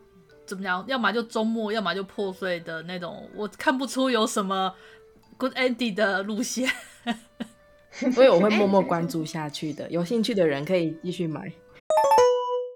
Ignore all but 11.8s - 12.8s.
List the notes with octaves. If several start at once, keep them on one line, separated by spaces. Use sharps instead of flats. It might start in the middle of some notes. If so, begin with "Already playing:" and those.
D#5
A5
C#5
A5
B4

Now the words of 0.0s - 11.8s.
怎么讲？要么就周末，要么就破碎的那种。我看不出有什么 good ending 的路线，所以我会默默关注下去的。有兴趣的人可以继续买。